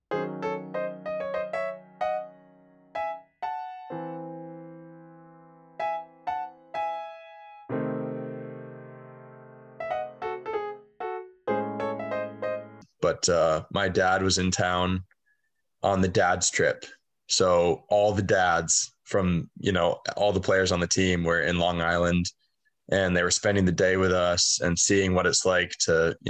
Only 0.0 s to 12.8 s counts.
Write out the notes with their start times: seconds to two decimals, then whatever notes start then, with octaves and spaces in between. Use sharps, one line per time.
0.11 D#3 F#3 C#4 G#4 C5
0.42 A4 C#5
0.74 C5 D#5
1.06 D#5
1.20 C#5
1.34 C5 D#5
1.53 C#5 E5
2.01 D#5 F#5
2.95 E5 G#5
3.42 F#5 A5
3.90 E3 C4
5.79 E5 G#5
6.27 F#5 A5
6.74 E5 G#5
7.69 C3 D#3 A3 C4
9.80 E5
9.90 D#5 F#5
10.22 F#4 A4
10.46 A4
10.53 G#4
11.00 F#4 A4
11.47 A2 G#3 C#4 G#4 C5
11.80 A4 C#5
11.99 E5
12.11 C5 D#5
12.42 C5 D#5